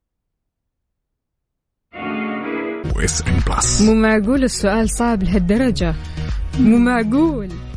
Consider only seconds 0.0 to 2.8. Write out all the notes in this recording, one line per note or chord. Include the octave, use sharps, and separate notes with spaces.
C#3 A3 D4 F#4 D#5 F5
A#3 D4 E4 G#4 B4